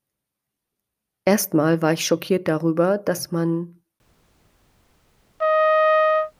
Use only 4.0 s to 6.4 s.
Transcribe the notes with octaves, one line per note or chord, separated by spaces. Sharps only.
D#5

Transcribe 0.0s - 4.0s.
Erstmal war ich schockiert darüber, dass man